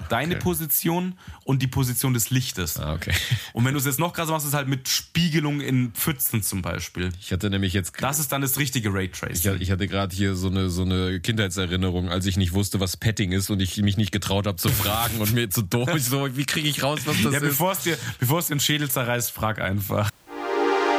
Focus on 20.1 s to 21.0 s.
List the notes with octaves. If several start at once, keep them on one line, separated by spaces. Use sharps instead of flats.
D4 F4 G4 G#4 A#4